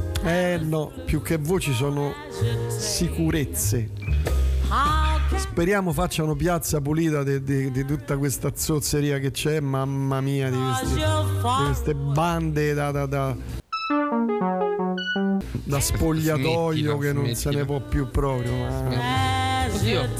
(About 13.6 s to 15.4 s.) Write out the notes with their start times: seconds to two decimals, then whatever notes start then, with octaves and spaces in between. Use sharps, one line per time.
13.72 E6
13.90 D4
14.11 A#3
14.28 G#4
14.41 F#3
14.60 G#4
14.79 F#3
14.97 F#6
15.15 G3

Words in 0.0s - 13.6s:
Eh no, più che voci sono sicurezze. Speriamo facciano piazza pulita di, di- di tutta questa zozzeria che c'è, mamma mia, di queste, di queste bande da, da- da-